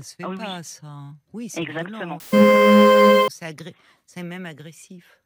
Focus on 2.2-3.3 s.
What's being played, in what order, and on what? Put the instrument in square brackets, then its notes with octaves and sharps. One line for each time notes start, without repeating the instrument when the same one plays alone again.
[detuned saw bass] G#3 [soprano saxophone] C5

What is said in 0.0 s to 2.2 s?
ça se fait Ah oui, pas, ça. Oui, c'est Exactement.